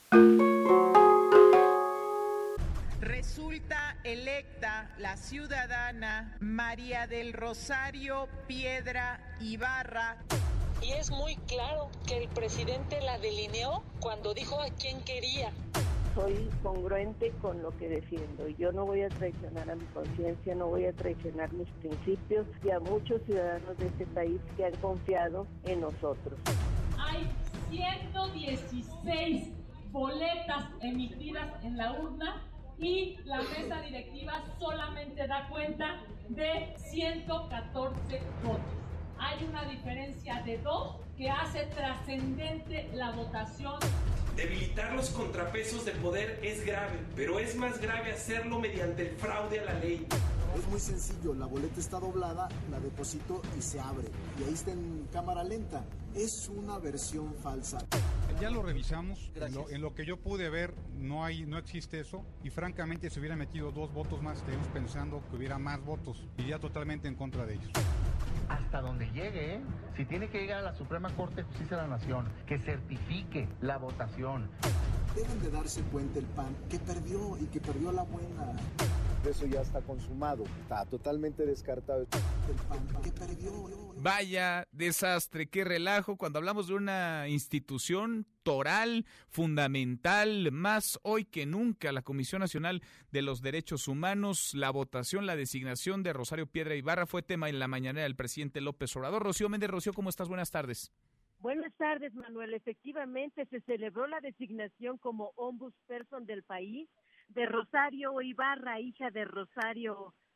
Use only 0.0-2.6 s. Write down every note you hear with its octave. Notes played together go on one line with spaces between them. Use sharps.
A3 F4 A#4
C#5
F#3 C5
G#4 G#5
F#4 G#4 C5
C#5 F#5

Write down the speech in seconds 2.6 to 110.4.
Resulta electa la ciudadana María del Rosario Piedra Ibarra. Y es muy claro que el presidente la delineó cuando dijo a quién quería soy congruente con lo que defiendo. Yo no voy a traicionar a mi conciencia, no voy a traicionar mis principios y a muchos ciudadanos de este país que han confiado en nosotros. Hay 116 boletas emitidas en la urna y la mesa directiva solamente da cuenta de 114 votos. Hay una diferencia de dos que hace trascendente la votación Debilitar los contrapesos de poder es grave, pero es más grave hacerlo mediante el fraude a la ley. Es muy sencillo, la boleta está doblada, la deposito y se abre. Y ahí está en cámara lenta. Es una versión falsa. Ya lo revisamos, en lo, en lo, que yo pude ver no hay, no existe eso y francamente si hubiera metido dos votos más estaríamos pensando que hubiera más votos. Iría totalmente en contra de ellos hasta donde llegue, ¿eh? si tiene que llegar a la Suprema Corte de Justicia de la Nación, que certifique la votación. Deben de darse cuenta el PAN que perdió y que perdió la buena. Eso ya está consumado, está totalmente descartado. Vaya desastre, qué relajo cuando hablamos de una institución toral, fundamental, más hoy que nunca, la Comisión Nacional de los Derechos Humanos, la votación, la designación de Rosario Piedra Ibarra fue tema en la mañana del presidente López Obrador. Rocío Méndez, Rocío, ¿cómo estás? Buenas tardes. Buenas tardes, Manuel. Efectivamente, se celebró la designación como ombudsperson del país de Rosario Ibarra, hija de Rosario